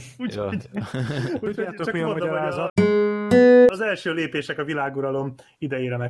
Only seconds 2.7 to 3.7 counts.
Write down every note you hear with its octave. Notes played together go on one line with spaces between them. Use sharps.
G#3
B3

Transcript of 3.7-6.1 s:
az első lépések a világuralom idejére meg.